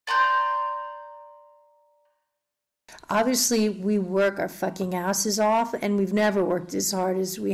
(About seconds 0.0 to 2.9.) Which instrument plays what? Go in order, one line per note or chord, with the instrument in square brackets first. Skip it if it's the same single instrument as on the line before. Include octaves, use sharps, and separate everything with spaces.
[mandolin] D5 A#5 C6 G6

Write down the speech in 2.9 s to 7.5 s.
Obviously, we work our fucking asses off, and we've never worked as hard as we